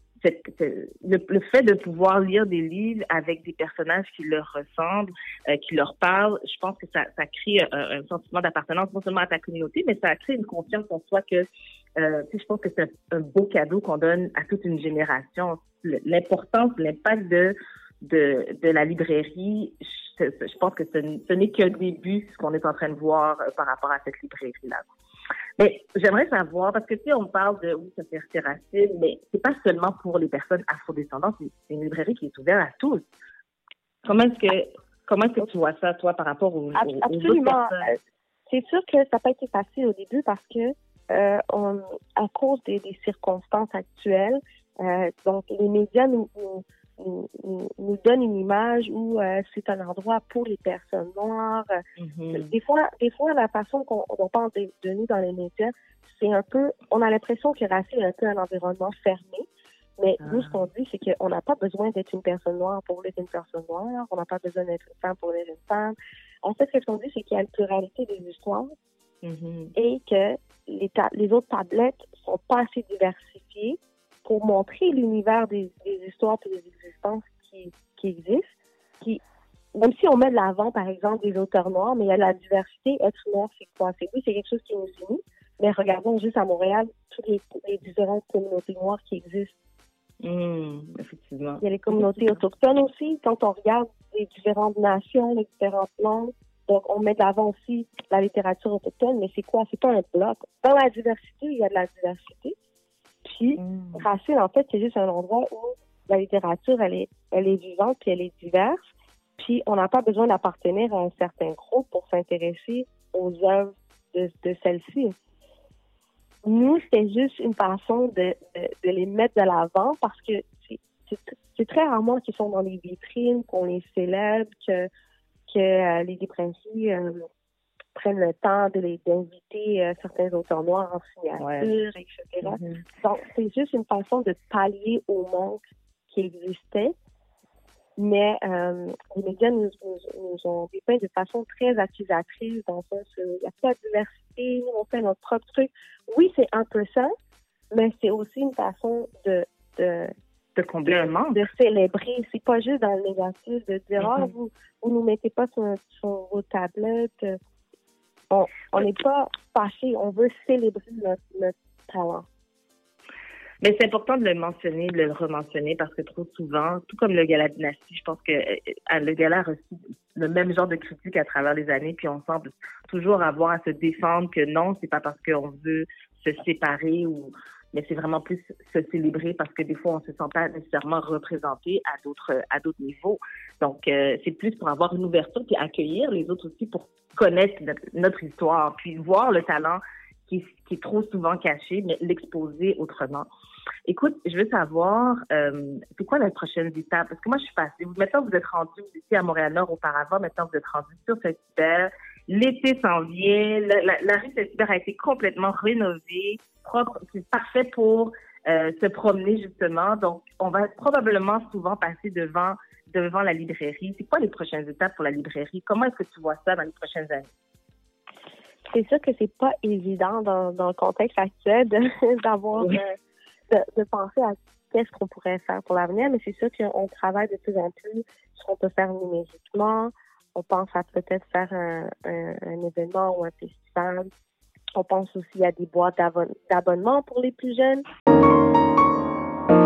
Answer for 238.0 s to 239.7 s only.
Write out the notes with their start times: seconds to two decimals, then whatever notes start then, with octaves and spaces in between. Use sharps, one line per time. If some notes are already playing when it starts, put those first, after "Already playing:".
238.07 F2 D#3 A#3 C#4 A#5
238.23 C#6
238.30 C6
238.54 A#5
238.77 C#6
239.49 F3 A#3 D#4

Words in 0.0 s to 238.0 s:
le, le fait de pouvoir lire des livres avec des personnages qui leur ressemblent, euh, qui leur parlent, je pense que ça, ça crée un, sentiment d'appartenance non seulement à ta communauté, mais ça crée une confiance en soi que euh, je pense que c'est un, beau cadeau qu'on donne à toute une génération. Le- L'importance, l'impact de, de de la librairie, je, pense que ce, ce n'est qu'un début ce qu'on est en train de voir euh, par rapport à cette librairie-là. Mais j'aimerais savoir, parce que tu sais, on parle de oui, ça fait racine, mais c'est pas seulement pour les personnes afrodescendantes, c'est une librairie qui est ouverte à tous. Comment est-ce que comment est-ce que tu vois ça, toi, par rapport aux, aux, Absolument. personnes? C'est sûr que ça n'a pas été facile au début parce que euh, on, à cause des, des circonstances actuelles, euh, donc les médias nous, nous, nous, donnent une image où euh, c'est un endroit pour les personnes noires. Mhm. Des fois, des fois, la façon qu'on on parle de, de nous dans les médias, c'est un peu, on a l'impression que Racine est un peu un environnement fermé. Mais nous, ce qu'on dit, c'est qu'on n'a pas besoin d'être une personne noire pour être une personne noire. On n'a pas besoin d'être une femme pour être une femme. En fait, ce qu'on dit, c'est qu'il y a une pluralité des histoires Mhm. et que les, ta- les autres tablettes sont pas assez diversifiées pour montrer l'univers des, des histoires et des existences qui, qui existent. Qui, même si on met de l'avant, par exemple, des auteurs noirs, mais il y a la diversité. Être noir, c'est quoi? C'est oui, c'est quelque chose qui nous unit. Mais regardons juste à Montréal, toutes les, les différentes communautés noires qui existent. Mhm, effectivement. Il y a les communautés autochtones aussi. Quand on regarde les différentes nations, les différentes langues, donc on met de l'avant aussi la littérature autochtone, mais c'est quoi? C'est pas un bloc. Dans la diversité, il y a de la diversité. Puis, Racine, en fait, c'est juste un endroit où la littérature, elle est, elle est vivante puis elle est diverse. Puis on n'a pas besoin d'appartenir à un certain groupe pour s'intéresser aux œuvres de, de celle-ci. Nous, c'est juste une façon de, de, de les mettre de l'avant parce que c'est- très rarement qu'ils sont dans les vitrines, qu'on les célèbre, que, que euh, les librairies euh, prennent le temps de les d'inviter euh, certains auteurs noirs en signature, etc. Donc, c'est juste une façon de pallier au manque qui existait. Mais euh, les médias nous, nous, nous ont dépeint de façon très accusatrice dans le sens où il n'y a pas de diversité, nous on fait notre propre truc. Oui, c'est un peu ça, mais c'est aussi une façon de de de combler un manque. de célébrer. C'est pas juste dans le négatif de dire Mhm. vous vous nous mettez pas sur, sur vos tablettes. On n'est pas fâché, on veut célébrer notre, notre talent. Mais c'est important de le mentionner, de le rementionner parce que trop souvent, tout comme le gala dynastie, je pense que euh, le gala a reçu le même genre de critiques à travers les années, puis on semble toujours avoir à se défendre que non, c'est pas parce qu'on veut se séparer ou mais c'est vraiment plus se célébrer parce que des fois on se sent pas nécessairement représenté à d'autres à d'autres niveaux. Donc euh, c'est plus pour avoir une ouverture puis accueillir les autres aussi pour connaître notre, histoire puis voir le talent qui, qui est trop souvent caché mais l'exposer autrement. Écoute, je veux savoir euh, c'est quoi la prochaine étape? Parce que moi je suis passée. Maintenant vous êtes rendu étiez à Montréal-Nord auparavant, maintenant vous êtes rendu sur Saint-Hubert. L'été s'en vient, la, la, la rue Saint-Hubert a été complètement rénovée, propre, c'est parfait pour euh, se promener justement. Donc, on va probablement souvent passer devant devant la librairie. C'est quoi les prochaines étapes pour la librairie? Comment est-ce que tu vois ça dans les prochaines années? C'est sûr que c'est pas évident dans, dans le contexte actuel de- d'avoir Oui. de, de penser à qu'est-ce qu'on pourrait faire pour l'avenir, mais c'est sûr qu'on travaille de plus en plus sur ce qu'on peut faire numériquement. On pense à peut-être faire un, un, un événement ou un festival. On pense aussi à des boîtes d'abonn- d'abonnement pour les plus jeunes.